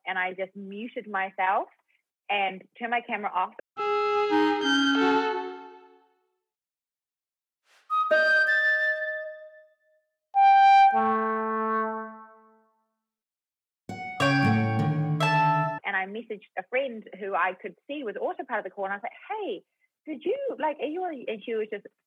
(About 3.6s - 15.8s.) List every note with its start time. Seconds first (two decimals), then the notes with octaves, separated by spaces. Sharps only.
3.78 G#4 E6
4.31 D#4
4.64 C#4 G6
4.98 F#4 A4
7.91 D#6
8.11 D#5 G6
8.48 A6
10.36 G5
10.95 A3
13.89 F#5
14.20 C#3 C#5 G5
14.43 A2 A3 F#5
14.79 D3 D#3
15.20 E5 A5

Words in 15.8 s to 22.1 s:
And I messaged a friend who I could see was also part of the call. And I was like, hey, did you like, are you, and she was just